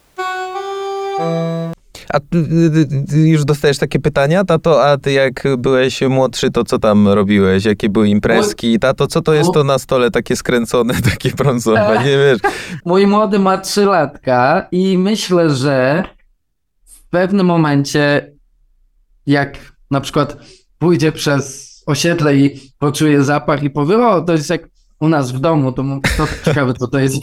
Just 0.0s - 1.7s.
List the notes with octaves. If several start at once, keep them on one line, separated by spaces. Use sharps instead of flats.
F#4
G4
E3